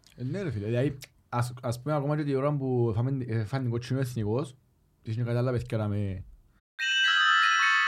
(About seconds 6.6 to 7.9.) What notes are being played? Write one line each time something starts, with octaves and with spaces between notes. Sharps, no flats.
G6 A#6 D#7 E7 F#7
G6 F#7
E6 F6 G6 G#6 A#6 B6
D#6 A6
A#6 B6 D#7
C#6 G6 A6 A#6 C#7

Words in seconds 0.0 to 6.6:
ε, ναι ρε φίλε, δηλαδή ας, ας πούμε ακόμα και την ώρα που φάμε- ε, φάνε την κοτσινό εθνικός τις είναι κάτι άλλα παιδιά με,